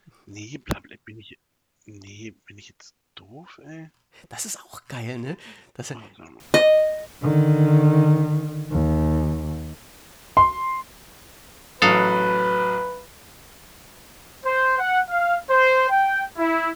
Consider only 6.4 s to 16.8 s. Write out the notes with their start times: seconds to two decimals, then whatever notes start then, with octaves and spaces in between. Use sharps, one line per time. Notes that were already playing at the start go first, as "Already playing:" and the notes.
6.54 D#5
7.22 D3 D#3
8.71 D#2
10.37 C6
11.82 A1 F#3 A4 B4 F5 D#6
14.45 C5
14.79 F#5
15.10 F5
15.50 C5
15.90 G5
16.38 E4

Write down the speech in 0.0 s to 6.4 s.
Nee, Blabla bin ich. Nee, bin ich jetzt doof, ey? Das ist auch geil, ne? Das,